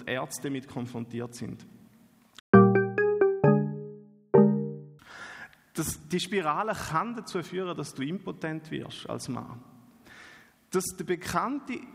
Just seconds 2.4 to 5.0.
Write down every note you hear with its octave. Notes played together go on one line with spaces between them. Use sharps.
A#2 G3 G4
G4
G#4
G4
D3 G#3 G#4
D3 G#3 G4 A#4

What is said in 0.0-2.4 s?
die Ärzte damit konfrontiert sind.